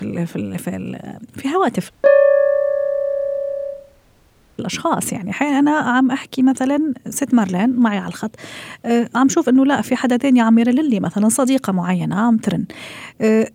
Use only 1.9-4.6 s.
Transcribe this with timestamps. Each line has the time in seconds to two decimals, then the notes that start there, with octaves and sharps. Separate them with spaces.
2.04 C#5 D5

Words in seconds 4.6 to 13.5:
الأشخاص. يعني أحيانا أنا عم أحكي مثلا ست مارلين معي على الخط. أه عم شوف إنه لا في حدا تاني عم يرن لي مثلا صديقة معينة عم ترن. أه